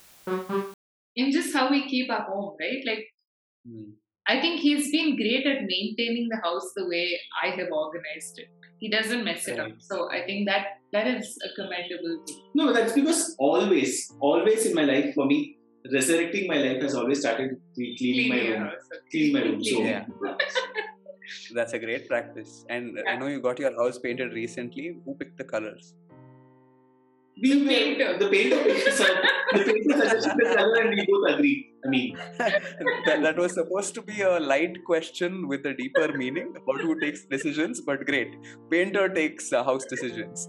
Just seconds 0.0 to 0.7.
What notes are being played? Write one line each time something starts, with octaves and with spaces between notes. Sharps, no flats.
F#3
G3